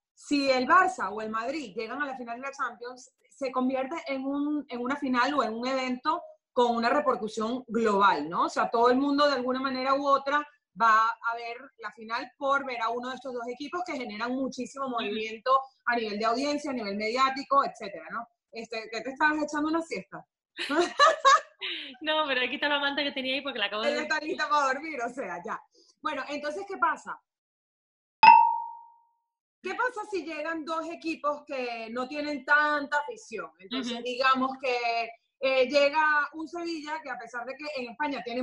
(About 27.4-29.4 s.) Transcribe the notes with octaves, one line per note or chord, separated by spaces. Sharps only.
A5 A#5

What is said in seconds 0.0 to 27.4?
Si el Barça o el Madrid llegan a la final de la Champions, se convierte en, un, en una final o en un evento con una repercusión global, ¿no? O sea, todo el mundo de alguna manera u otra va a ver la final por ver a uno de estos dos equipos que generan muchísimo movimiento a nivel de audiencia, a nivel mediático, etcétera, ¿no? Este, ¿Qué te estabas echando una siesta? no, pero he quitado la manta que tenía ahí porque la acabo de... Ella está lista para dormir, o sea, ya. Bueno, entonces, ¿qué pasa?